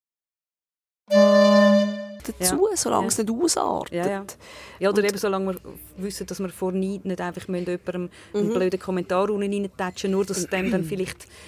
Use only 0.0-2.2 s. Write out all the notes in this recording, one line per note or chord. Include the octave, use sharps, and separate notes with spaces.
G#3 D5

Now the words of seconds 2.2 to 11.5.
dazu, Ja. solange es nicht ausartet. Ja, ja. oder eben solange wir wissen, dass wir vor Neid nicht einfach müssen jemandem einen blöden Kommentar unten reintatschen, nur dass es dem dann vielleicht Mhm.